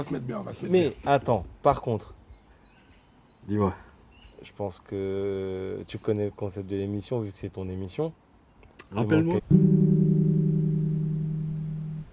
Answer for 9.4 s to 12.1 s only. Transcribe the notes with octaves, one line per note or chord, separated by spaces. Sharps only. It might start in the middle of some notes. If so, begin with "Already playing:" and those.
D#3 F#3 G3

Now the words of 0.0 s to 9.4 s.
se mettre bien, on va se mettre Mais attends, par contre, Dis-moi. je pense que tu connais le concept de l'émission vu que c'est ton émission. Rappelle-moi